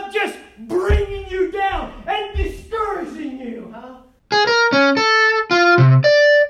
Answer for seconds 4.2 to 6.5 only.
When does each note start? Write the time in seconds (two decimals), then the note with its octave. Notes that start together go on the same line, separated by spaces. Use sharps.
4.32 G#4
4.47 A#4
4.73 C#4
4.97 A4
5.51 F4
5.78 C3
6.04 D5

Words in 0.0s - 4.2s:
of just bringing you down and discouraging you, huh?